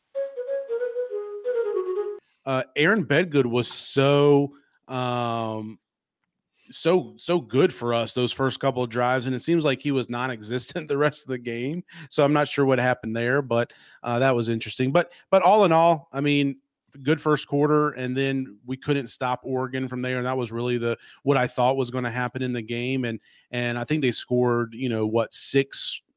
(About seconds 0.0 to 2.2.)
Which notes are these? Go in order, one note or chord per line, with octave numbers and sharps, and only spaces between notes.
C#5
B4
C#5
A#4
B4
B4
G#4
B4
A#4
G#4
F#4
F#4
G#4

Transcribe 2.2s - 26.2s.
uh, Aaron Bedgood was so um, so so good for us those first couple of drives, and it seems like he was non-existent the rest of the game. So I'm not sure what happened there, but uh, that was interesting. But but all in all, I mean, good first quarter and then we couldn't stop Oregon from there and that was really the what I thought was going to happen in the game and and I think they scored you know what six